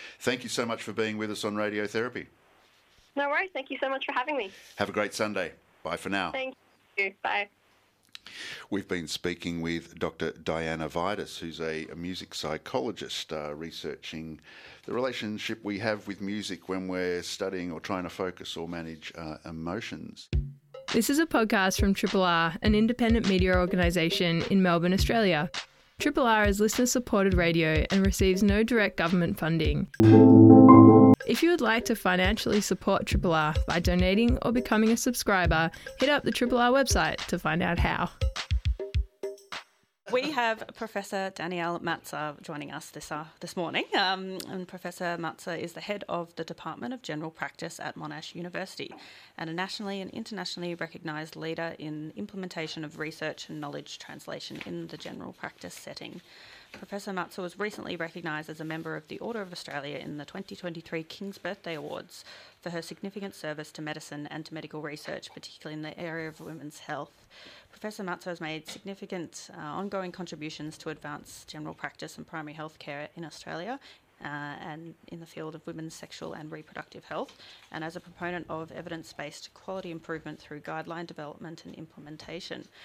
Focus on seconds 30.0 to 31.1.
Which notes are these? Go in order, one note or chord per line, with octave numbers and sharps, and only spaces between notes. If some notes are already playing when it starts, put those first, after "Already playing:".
Already playing: A2
A3 C4
A2
A3 C4
A2 C6
A3 C4